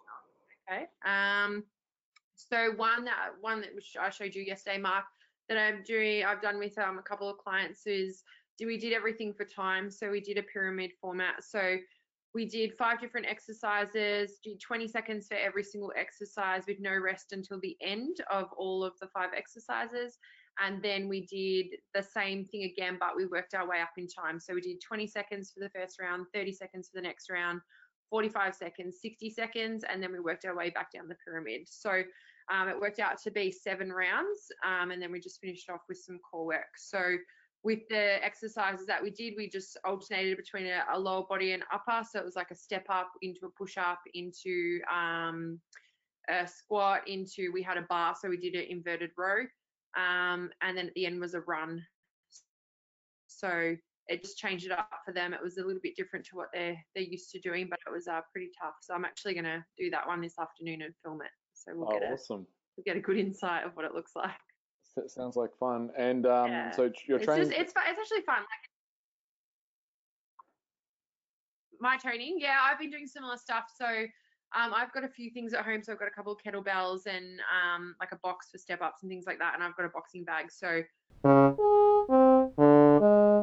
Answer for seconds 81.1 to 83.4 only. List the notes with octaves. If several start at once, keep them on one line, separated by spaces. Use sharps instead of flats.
C#3
G#4
C4
D3
G#3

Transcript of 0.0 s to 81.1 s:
Okay. Um, so one that one that which I showed you yesterday, Mark, that I'm doing, I've done with um, a couple of clients is we did everything for time. So we did a pyramid format. So we did five different exercises, did 20 seconds for every single exercise with no rest until the end of all of the five exercises. And then we did the same thing again, but we worked our way up in time. So we did 20 seconds for the first round, 30 seconds for the next round, 45 seconds, 60 seconds, and then we worked our way back down the pyramid. So um, it worked out to be seven rounds, um, and then we just finished off with some core work. So with the exercises that we did, we just alternated between a, a, lower body and upper. So it was like a step up into a push up into um, a squat into, we had a bar. So we did an inverted row. Um, and then at the end was a run. So it just changed it up for them. It was a little bit different to what they're, they're used to doing, but it was uh, pretty tough. So I'm actually going to do that one this afternoon and film it. So we'll oh, get awesome. a, we'll get a good insight of what it looks like. That sounds like fun. And um, Yeah. so you're It's training. just it's fun. It's actually fun. Like my training, yeah, I've been doing similar stuff. So um, I've got a few things at home. So I've got a couple of kettlebells and um, like a box for step ups and things like that. And I've got a boxing bag. So